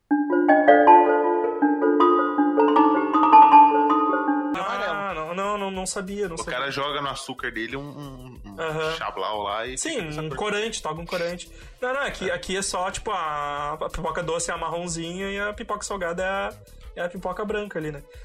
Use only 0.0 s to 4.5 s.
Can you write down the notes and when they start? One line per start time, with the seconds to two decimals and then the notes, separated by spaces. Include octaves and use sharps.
0.11 D4
0.30 F4 C5
0.49 D4 D#5 G5
0.68 A4 C5 D5 F5
0.87 F4 A5 C6
1.06 A4 C5
1.24 F4
1.44 A#4
1.62 D4
1.81 F4 A4 C5
2.00 F4 C6 D#6
2.19 C5
2.38 D4
2.57 A4 C5 A#5
2.68 C6
2.76 D#4 A#5 D6
2.95 G4 C5
3.14 D#4 C6 D#6
3.23 A#5 D6
3.32 A#4 A5 C6
3.42 A#5 D6
3.52 D4 A5 C6
3.71 A4 C5
3.90 D#4 C6 D#6
4.09 G4 C5
4.28 D4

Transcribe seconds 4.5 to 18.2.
de amarelo. ah, não, não, não, não sabia, não O sabia. cara joga no açúcar dele um, um, um Aham. chablau lá e. Sim, um cor. corante, toca um corante. Não, não, aqui, aqui é só, tipo, a, a pipoca doce é a marronzinha e a pipoca salgada é a, é a pipoca branca ali, né?